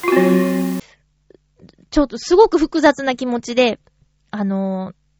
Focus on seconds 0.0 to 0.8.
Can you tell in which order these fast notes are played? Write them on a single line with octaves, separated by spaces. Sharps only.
F4 F#4 C4 F#3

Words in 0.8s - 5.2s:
ちょっとすごく複雑な気持ちで、あの